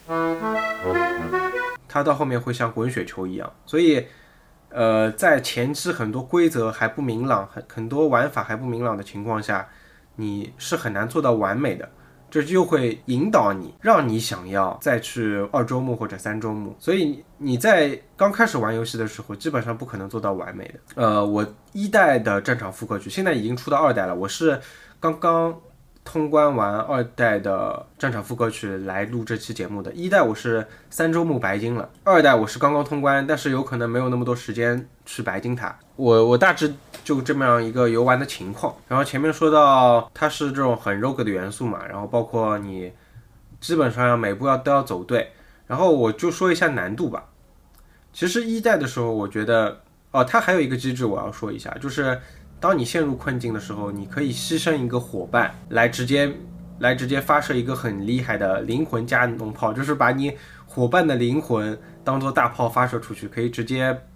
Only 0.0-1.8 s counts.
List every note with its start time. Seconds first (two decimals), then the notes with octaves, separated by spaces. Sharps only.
0.08 E3
0.41 A3
0.54 E5
0.81 F#2
0.93 F4
1.15 E2
1.32 F#4
1.54 B4